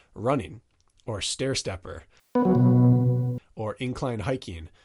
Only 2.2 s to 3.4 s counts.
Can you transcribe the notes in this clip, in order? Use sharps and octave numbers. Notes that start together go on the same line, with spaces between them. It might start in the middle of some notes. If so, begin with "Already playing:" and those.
B3
F#3
B2